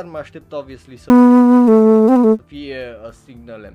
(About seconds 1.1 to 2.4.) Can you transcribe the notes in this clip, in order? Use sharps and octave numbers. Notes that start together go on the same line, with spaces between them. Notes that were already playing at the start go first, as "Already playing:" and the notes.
Already playing: B3
A3
C4
B3
A3